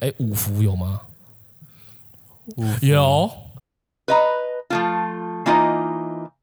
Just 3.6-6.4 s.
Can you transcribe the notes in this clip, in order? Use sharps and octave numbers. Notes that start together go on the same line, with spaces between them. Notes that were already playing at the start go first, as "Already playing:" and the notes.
B4 D#5 A#5
F3 A3 F4
E3 A#3 D#4 F4 C5 D#5